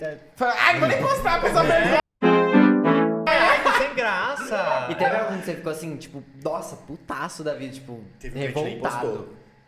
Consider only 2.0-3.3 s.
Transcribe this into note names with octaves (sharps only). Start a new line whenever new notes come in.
F3 G#3 C4 C5
G3 B3 D4
E3 A3 C#4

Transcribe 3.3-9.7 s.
ai, que sem graça. E teve algum que você ficou assim, tipo, nossa, putaço da vida, tipo, Teve que revoltado.